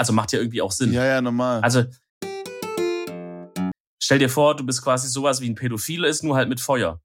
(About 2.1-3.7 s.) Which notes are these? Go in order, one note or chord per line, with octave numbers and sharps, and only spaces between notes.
G4
B4
A4
F4
F2
F#2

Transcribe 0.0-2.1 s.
Also macht ja irgendwie auch Sinn. Ja, ja, normal. Also